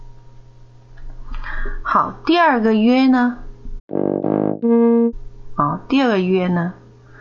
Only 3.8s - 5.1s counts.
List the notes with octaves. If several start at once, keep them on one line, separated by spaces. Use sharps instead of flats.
G1
G#1
A#3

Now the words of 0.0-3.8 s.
好，第二个约呢？